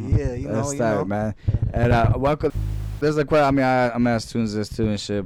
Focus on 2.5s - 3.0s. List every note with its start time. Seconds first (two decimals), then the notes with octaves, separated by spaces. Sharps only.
2.55 G#1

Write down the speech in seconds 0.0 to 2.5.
Yeah, you know, That's you that, know. man. And uh, welcome.